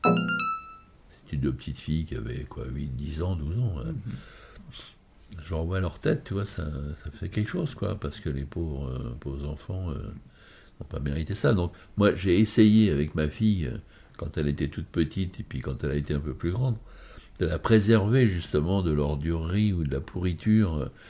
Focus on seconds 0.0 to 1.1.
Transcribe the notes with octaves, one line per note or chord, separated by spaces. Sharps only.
A#2 F3 G#3 B3 E6
F6
F6
E6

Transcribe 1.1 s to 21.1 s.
c'est deux petites filles qui avaient quoi, 8, 10 ans, 12 ans, hein. je revois leur tête, tu vois, ça, ça fait quelque chose, quoi, parce que les pauvres, euh, pauvres enfants euh, n'ont pas mérité ça. Donc, moi, j'ai essayé avec ma fille, euh, quand elle était toute petite, et puis quand elle a été un peu plus grande, de la préserver justement de l'ordurerie ou de la pourriture euh,